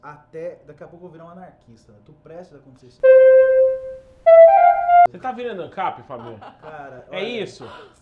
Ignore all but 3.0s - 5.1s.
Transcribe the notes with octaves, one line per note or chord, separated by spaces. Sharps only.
C5
E5
G5
F5
F5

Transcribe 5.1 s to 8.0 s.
aí. Você tá virando ANCAP, Fabinho? Cara, É olha- isso?